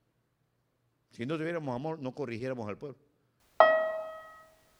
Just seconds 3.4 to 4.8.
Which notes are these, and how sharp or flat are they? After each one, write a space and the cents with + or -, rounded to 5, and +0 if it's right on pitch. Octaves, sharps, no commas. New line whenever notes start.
D#5 +40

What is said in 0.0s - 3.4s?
Si no tuviéramos amor, no corrigiéramos al pueblo.